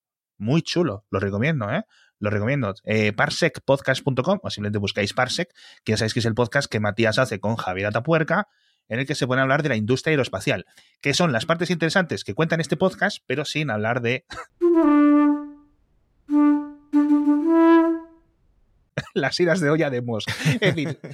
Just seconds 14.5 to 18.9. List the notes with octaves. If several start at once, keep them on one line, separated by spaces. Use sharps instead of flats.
F4
E4
D4
D4
D4
D4
D4
E4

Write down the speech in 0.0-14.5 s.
muy chulo, lo recomiendo, ¿eh? Lo recomiendo. Eh, parsecpodcast.com o simplemente buscáis Parsec, que ya sabéis que es el podcast que Matías hace con Javier Atapuerca en el que se puede hablar de la industria aeroespacial, que son las partes interesantes que cuentan este podcast, pero sin hablar de